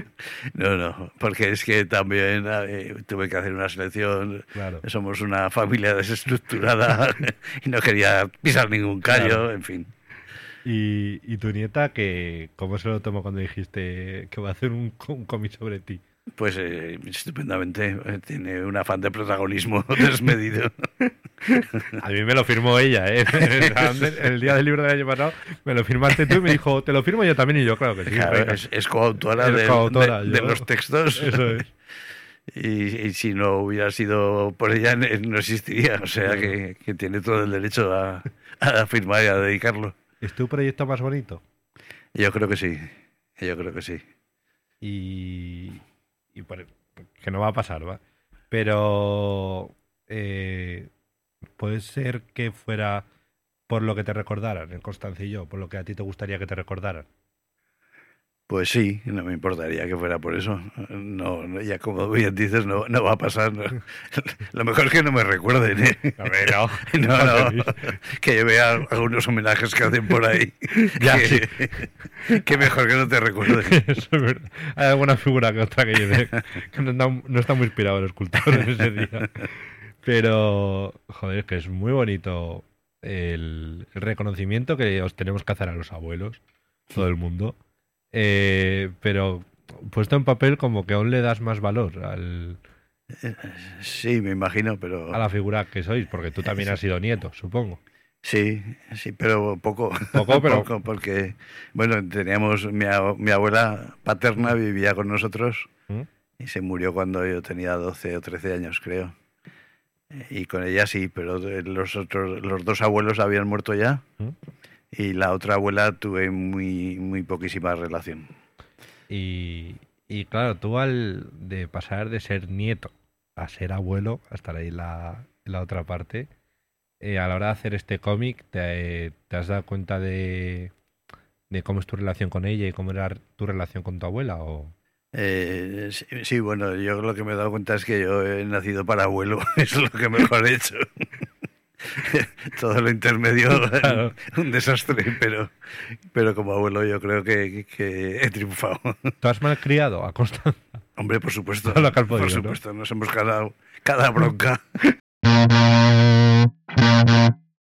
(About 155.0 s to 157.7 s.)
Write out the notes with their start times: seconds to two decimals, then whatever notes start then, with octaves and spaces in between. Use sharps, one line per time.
155.24 A#2
155.50 A#2
156.77 C3
156.81 A#2
157.07 A#2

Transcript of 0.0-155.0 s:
no, no, porque es que también eh, tuve que hacer una selección. Claro. Somos una familia desestructurada y no quería pisar ningún callo, Claro. en fin. Y, y tu nieta, que ¿cómo se lo tomó cuando dijiste que va a hacer un, un cómic sobre ti? Pues eh, estupendamente, eh, tiene un afán de protagonismo desmedido. A mí me lo firmó ella, ¿eh? El día del libro del año pasado me lo firmaste tú y me dijo, te lo firmo yo también y yo, claro que sí. Claro, es, es coautora, de, los textos. Eso es. Y, y si no hubiera sido por ella, ne- no existiría. O sea que, que tiene todo el derecho a, a firmar y a dedicarlo. ¿Es tu proyecto más bonito? Yo creo que sí. Yo creo que sí. Y, y por- que no va a pasar, ¿va? Pero eh, puede ser que fuera por lo que te recordaran, el Constance y yo, por lo que a ti te gustaría que te recordaran. Pues sí, no me importaría que fuera por eso. No, no, ya como bien dices, no, no va a pasar. no. Lo mejor es que no me recuerden. ¿eh? A ver, no. No, no, que yo vea algunos homenajes que hacen por ahí. Ya, que, sí. que mejor que no te recuerden. Eso es verdad. Hay alguna figura que otra que lleve que no está, no está muy inspirado el escultor en ese día. Pero, joder, es que es muy bonito el, el reconocimiento que os tenemos que hacer a los abuelos, todo el mundo. Eh, pero puesto en papel como que aún le das más valor al, Sí, me imagino, pero... a la figura que sois, porque tú también has sido nieto, supongo. Sí, sí, pero poco. Poco, pero- porque, bueno, teníamos... Mi, mi abuela paterna vivía con nosotros ¿Mm? y se murió cuando yo tenía 12 o 13 años, creo. Y con ella sí, pero los otros, los dos abuelos habían muerto ya ¿Mm? Y la otra abuela tuve muy, muy poquísima relación. Y, y claro, tú al de pasar de ser nieto a ser abuelo, a estar ahí la, la otra parte, eh, a la hora de hacer este cómic, te, te has dado cuenta de, de cómo es tu relación con ella y cómo era tu relación con tu abuela? O... Eh, sí, sí, bueno, yo lo que me he dado cuenta es que yo he nacido para abuelo, es lo que mejor he hecho. Todo lo intermedio, Claro. un desastre, pero, pero como abuelo yo creo que, que he triunfado. ¿Tú has malcriado a Constanza? Hombre, por supuesto, lo podido, por ¿no? supuesto, nos hemos ganado cada bronca